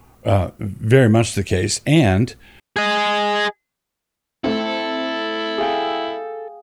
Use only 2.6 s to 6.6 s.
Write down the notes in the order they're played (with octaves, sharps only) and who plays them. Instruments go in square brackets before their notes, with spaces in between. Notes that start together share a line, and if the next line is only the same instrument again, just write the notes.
[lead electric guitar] G#4 D#5
[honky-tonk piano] A3 C4 [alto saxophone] E4 [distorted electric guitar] A4
[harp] G#4 F5 G5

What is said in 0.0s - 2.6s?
uh, very much the case. And